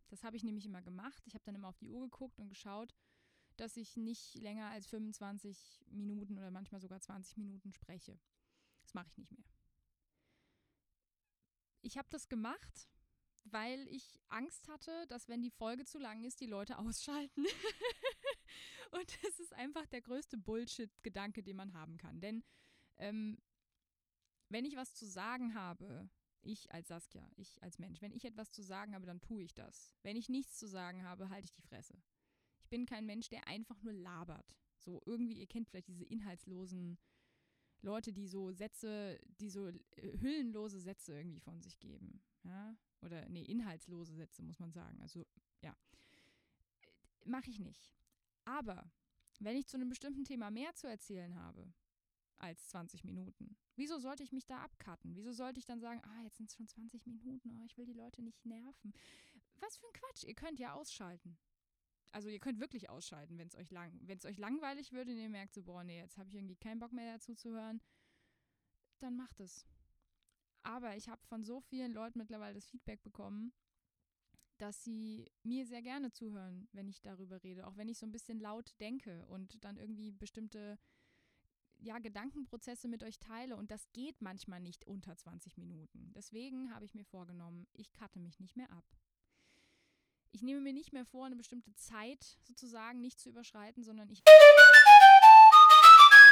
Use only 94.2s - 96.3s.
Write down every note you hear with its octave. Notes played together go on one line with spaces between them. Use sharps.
D#5
D5
F#6
A6
G#5
G5
A5
D#6
D#6
E6
D6
G#6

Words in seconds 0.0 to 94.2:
Das habe ich nämlich immer gemacht. Ich habe dann immer auf die Uhr geguckt und geschaut, dass ich nicht länger als 25 Minuten oder manchmal sogar 20 Minuten spreche. Das mache ich nicht mehr. Ich habe das gemacht, weil ich Angst hatte, dass wenn die Folge zu lang ist, die Leute ausschalten. und das ist einfach der größte Bullshit-Gedanke, den man haben kann. Denn ähm, wenn ich was zu sagen habe, ich als Saskia, ich als Mensch, wenn ich etwas zu sagen habe, dann tue ich das. Wenn ich nichts zu sagen habe, halte ich die Fresse. Ich bin kein Mensch, der einfach nur labert. So irgendwie, ihr kennt vielleicht diese inhaltslosen Leute, die so Sätze, die so äh, hüllenlose Sätze irgendwie von sich geben. Ja? Oder nee, inhaltslose Sätze, muss man sagen. Also ja. Mache ich nicht. Aber wenn ich zu einem bestimmten Thema mehr zu erzählen habe als 20 Minuten, wieso sollte ich mich da abcutten? Wieso sollte ich dann sagen, ah, jetzt sind es schon 20 Minuten, oh, ich will die Leute nicht nerven? Was für ein Quatsch, ihr könnt ja ausschalten. Also ihr könnt wirklich ausschalten, wenn es euch lang, wenn es euch langweilig wird und ihr merkt so, boah, nee, jetzt habe ich irgendwie keinen Bock mehr dazu zu hören, dann macht es. Aber ich habe von so vielen Leuten mittlerweile das Feedback bekommen, dass sie mir sehr gerne zuhören, wenn ich darüber rede, auch wenn ich so ein bisschen laut denke und dann irgendwie bestimmte ja, Gedankenprozesse mit euch teile und das geht manchmal nicht unter 20 Minuten. Deswegen habe ich mir vorgenommen, ich cutte mich nicht mehr ab. Ich nehme mir nicht mehr vor, eine bestimmte Zeit sozusagen nicht zu überschreiten, sondern ich